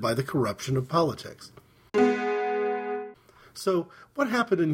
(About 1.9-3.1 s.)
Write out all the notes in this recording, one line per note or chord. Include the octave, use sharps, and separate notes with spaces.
G#3 B3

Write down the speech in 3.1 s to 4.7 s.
So, what happened in